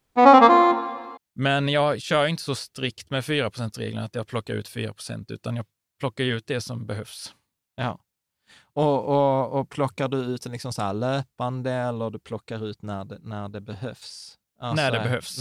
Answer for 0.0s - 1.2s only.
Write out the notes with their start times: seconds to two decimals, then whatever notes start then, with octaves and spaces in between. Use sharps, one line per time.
0.17 B3
0.25 C#4
0.33 C4
0.41 A#3
0.49 F4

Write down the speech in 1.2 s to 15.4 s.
Men jag kör inte så strikt med 4 regeln att jag plockar ut 4% utan jag plockar ut det som behövs. Ja. Och, och, och plockar du ut liksom så löpande eller du plockar ut när det, när det behövs? Alltså, när det behövs.